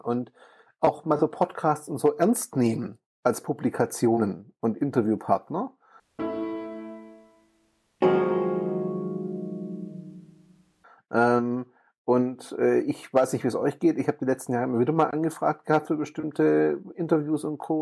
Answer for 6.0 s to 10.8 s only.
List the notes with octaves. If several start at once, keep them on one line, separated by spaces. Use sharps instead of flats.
A3 E4
D#3 F3 F#3 G#3 A#3 F#4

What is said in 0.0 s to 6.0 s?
und auch mal so Podcasts und so ernst nehmen als Publikationen und Interviewpartner.